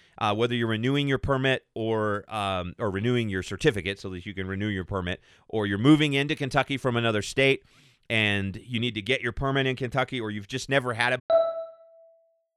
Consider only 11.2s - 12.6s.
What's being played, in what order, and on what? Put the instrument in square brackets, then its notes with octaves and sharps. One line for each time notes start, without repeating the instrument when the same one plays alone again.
[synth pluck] E5